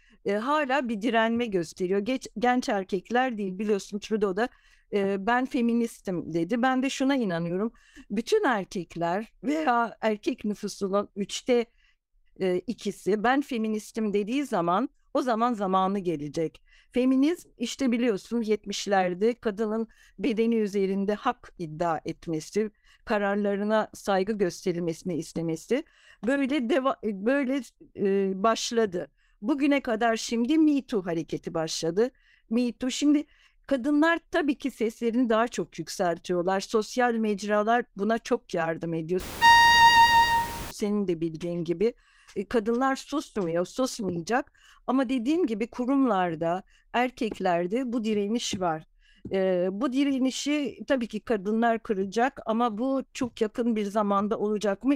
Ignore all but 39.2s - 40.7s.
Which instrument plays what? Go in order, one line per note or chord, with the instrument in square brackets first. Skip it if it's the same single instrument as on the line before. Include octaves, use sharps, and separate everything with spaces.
[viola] A#5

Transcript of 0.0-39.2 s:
e, hala bir direnme gösteriyor. Geç, genç erkekler değil biliyorsun Trudeau da e, ben feministim dedi. Ben de şuna inanıyorum. Bütün erkekler veya erkek nüfusunun üçte e, ikisi ben feministim dediği zaman o zaman zamanı gelecek. Feminizm işte biliyorsun 70'lerde kadının bedeni üzerinde hak iddia etmesi, kararlarına saygı gösterilmesini istemesi böyle deva böyle e, başladı. Bugüne kadar şimdi Me Too hareketi başladı. Me Too şimdi kadınlar tabii ki seslerini daha çok yükseltiyorlar. Sosyal mecralar buna çok yardım ediyor.